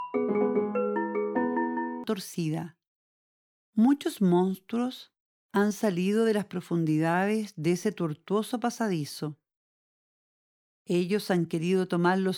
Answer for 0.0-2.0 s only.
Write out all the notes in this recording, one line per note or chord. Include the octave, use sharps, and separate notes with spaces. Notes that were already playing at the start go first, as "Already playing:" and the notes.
Already playing: B5
B3 G#4
G#3
G#4
B3
G#3 G#4
B4
E4
G#4
B3 E4
E4
E4